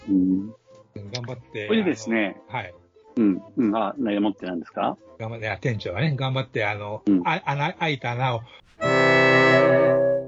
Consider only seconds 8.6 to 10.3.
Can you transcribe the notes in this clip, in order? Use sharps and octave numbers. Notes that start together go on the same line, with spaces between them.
C3 E3 D5 E5
C#5